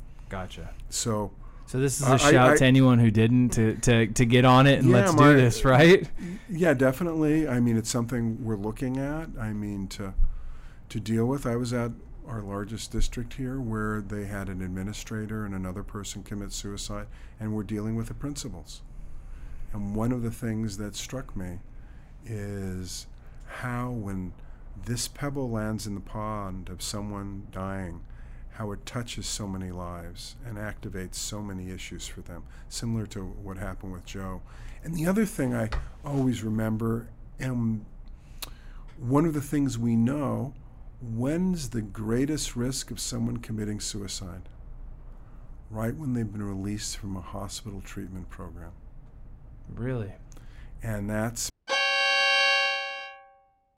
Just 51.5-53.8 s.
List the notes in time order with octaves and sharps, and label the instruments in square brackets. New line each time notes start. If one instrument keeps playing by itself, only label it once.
[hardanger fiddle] C#5 G5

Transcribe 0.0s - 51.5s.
Gotcha. So, so this is a shout I, to anyone who didn't to, to, to get on it and yeah, let's my, do this, right? Yeah, definitely. I mean, it's something we're looking at. I mean, to to deal with. I was at our largest district here where they had an administrator and another person commit suicide, and we're dealing with the principals. And one of the things that struck me is how, when this pebble lands in the pond of someone dying, how it touches so many lives and activates so many issues for them, similar to what happened with Joe. And the other thing I always remember, and one of the things we know, when's the greatest risk of someone committing suicide? Right when they've been released from a hospital treatment program. Really? And that's